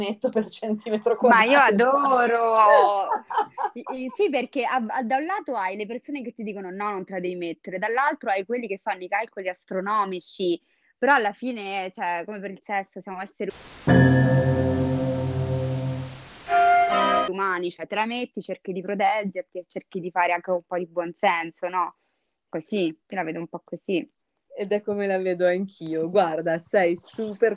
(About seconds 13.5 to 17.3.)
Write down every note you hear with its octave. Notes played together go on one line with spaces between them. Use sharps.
F#1 C3 G#6 A6 F#7
G4 F5
G3 C4 E4 D#5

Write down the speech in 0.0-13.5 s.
metto per centimetro Ma io quadrato. adoro! Sì, perché a- a- da un lato hai le persone che ti dicono no, non te la devi mettere, dall'altro hai quelli che fanno i calcoli astronomici, però alla fine, cioè, come per il sesso, siamo esseri